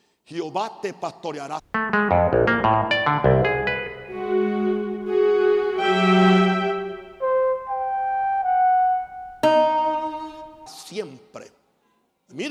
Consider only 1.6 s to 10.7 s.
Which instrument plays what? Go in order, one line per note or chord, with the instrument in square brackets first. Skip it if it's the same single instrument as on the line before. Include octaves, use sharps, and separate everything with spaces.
[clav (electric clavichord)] A3
G#3
F2
A#1
A#3
A2
D5
D3
C2
G#4
B4
[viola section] G#3 F#4
F#4 G#4
F#3 G4 E5 G5
[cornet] C5
G5
F#5
[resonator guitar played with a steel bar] D#4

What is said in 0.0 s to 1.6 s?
Jehová te pastoreará